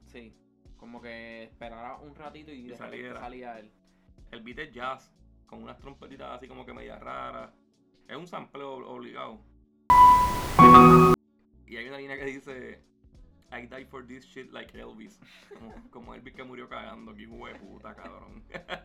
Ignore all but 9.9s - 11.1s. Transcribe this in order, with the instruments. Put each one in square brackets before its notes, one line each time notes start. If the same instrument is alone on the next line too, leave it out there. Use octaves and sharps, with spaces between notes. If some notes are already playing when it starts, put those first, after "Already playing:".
Already playing: [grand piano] B5
[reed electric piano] E3 B3 F#4 [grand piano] C#6
[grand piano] D#6
D#6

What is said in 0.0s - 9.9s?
Sí, como que esperara un ratito y, saliera. salía él. El beat es jazz, con unas trompetitas así como que media raras. Es un sampleo obligado.